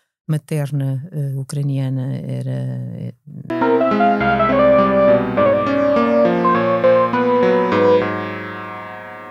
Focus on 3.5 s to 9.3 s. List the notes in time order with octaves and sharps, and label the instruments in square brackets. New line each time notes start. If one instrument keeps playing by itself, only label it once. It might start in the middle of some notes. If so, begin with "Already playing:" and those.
Already playing: [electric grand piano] B2 E4
[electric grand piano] C4 [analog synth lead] A#4
[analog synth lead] E5
[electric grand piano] G#3
[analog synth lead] F5
[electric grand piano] C2 [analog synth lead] F5
[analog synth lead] E5
[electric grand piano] C4 [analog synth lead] C#5
[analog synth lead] D5
[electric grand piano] G3
B2
[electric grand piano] G#2 [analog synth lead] D5
[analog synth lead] C#5
D5
[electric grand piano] C#4
A#3
F3
[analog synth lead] C5
[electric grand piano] A#2 [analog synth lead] C#5
[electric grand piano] A#2 [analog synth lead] C5
[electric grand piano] B3 [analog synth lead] B4
[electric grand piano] F#3
G#2
G#2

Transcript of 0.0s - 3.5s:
materna uh, ucraniana era, eh,